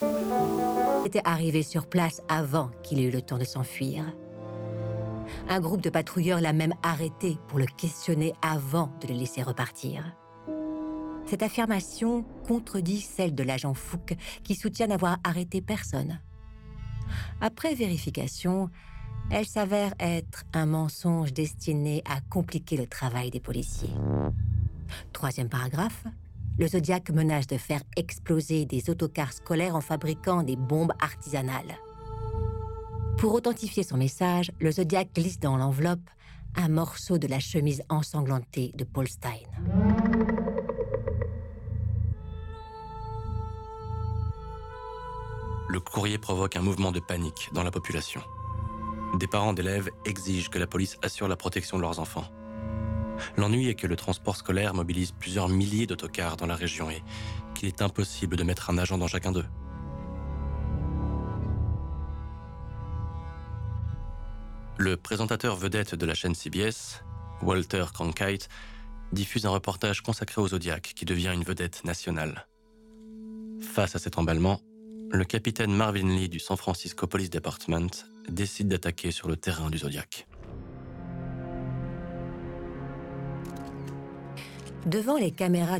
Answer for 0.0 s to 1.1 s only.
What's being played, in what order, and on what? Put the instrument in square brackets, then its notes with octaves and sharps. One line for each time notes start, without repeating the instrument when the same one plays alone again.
[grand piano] A3 [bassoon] D4
[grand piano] G4
[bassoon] B3
[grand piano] E3
[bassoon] B3 [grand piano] G4
[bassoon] B3 [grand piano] G4
[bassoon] C#4